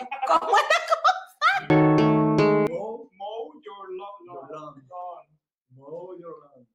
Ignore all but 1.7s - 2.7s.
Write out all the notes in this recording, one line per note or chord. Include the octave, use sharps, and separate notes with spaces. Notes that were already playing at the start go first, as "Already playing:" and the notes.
Already playing: D#3 F#4 A4 C#5
A3
G#3